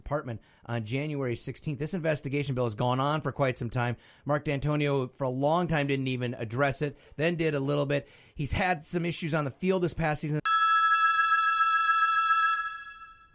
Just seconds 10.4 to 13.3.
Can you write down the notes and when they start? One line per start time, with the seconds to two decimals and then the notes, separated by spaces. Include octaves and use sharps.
10.45 E6 G#6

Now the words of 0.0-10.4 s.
apartment on January 16th. This investigation bill has gone on for quite some time. Mark Dantonio, for a long time, didn't even address it, then did a little bit. He's had some issues on the field this past season.